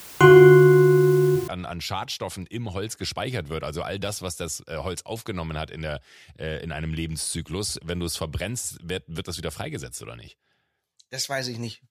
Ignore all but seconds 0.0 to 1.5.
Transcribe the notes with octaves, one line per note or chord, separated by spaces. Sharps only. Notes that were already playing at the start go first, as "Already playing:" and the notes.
D3 F4 F#4 C6 F#6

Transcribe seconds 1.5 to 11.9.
an, an Schadstoffen im Holz gespeichert wird, also all das, was das äh, Holz aufgenommen hat in, der, äh, in einem Lebenszyklus, wenn du es verbrennst, wird, wird das wieder freigesetzt, oder nicht? Das weiß ich nicht.